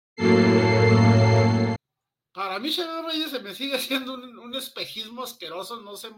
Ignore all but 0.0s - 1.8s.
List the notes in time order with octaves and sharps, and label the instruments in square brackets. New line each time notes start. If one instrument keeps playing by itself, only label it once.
[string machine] F#2 A2 F#3 A#3 A4 C7